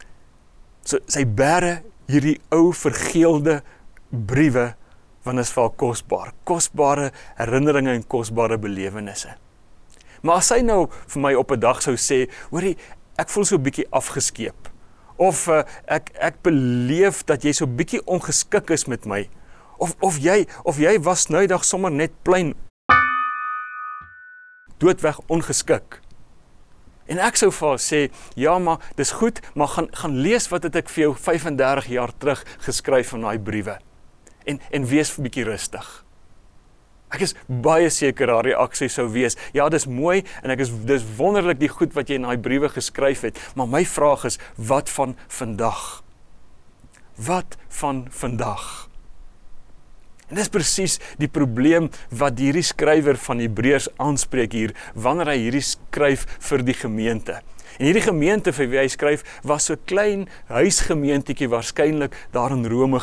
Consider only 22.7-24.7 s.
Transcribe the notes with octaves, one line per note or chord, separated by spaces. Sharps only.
D6 D#6 F#6 A6 C#7